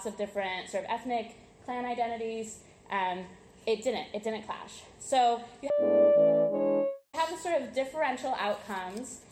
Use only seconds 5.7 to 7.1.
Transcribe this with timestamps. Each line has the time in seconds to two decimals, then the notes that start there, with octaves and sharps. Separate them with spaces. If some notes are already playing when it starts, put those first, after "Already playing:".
Already playing: D5
5.78 A2 G#3 B3 D4
6.15 E3 A3 C#4
6.50 E3 G#3 D4 C#5